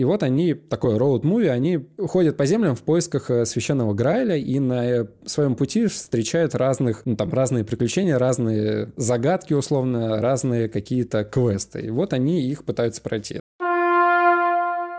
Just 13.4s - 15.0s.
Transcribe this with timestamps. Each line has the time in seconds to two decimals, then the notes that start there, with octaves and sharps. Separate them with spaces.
13.62 F4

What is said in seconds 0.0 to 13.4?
И вот они, такой роуд-муви, они ходят по землям в поисках э, священного Грааля и на э, своем пути встречают разных, ну там разные приключения, разные загадки условно, разные какие-то квесты. И вот они их пытаются пройти.